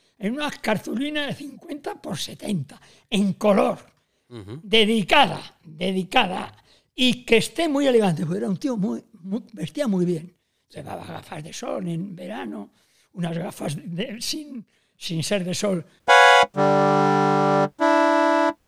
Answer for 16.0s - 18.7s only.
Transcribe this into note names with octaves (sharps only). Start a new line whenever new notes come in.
B4 C#5 F5 F#5 G#5 B5
D3 G3
D4 E4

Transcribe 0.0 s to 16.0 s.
en, una cartulina de 50 por 70, en color, dedicada, dedicada, y que esté muy elegante, porque era un tío muy, vestía muy bien. Llevaba gafas de sol en verano, unas gafas sin, sin ser de sol